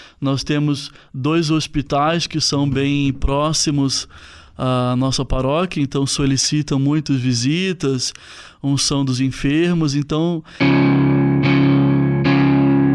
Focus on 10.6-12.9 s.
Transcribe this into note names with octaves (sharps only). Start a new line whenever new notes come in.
C#2 C#3 F3 C#4
C#2 C#3 F3 C#4
C#2 C#3 F3 C#4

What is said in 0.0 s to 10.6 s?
Nós temos dois hospitais que são bem próximos à nossa paróquia, então solicitam muitas visitas, unção dos enfermos, então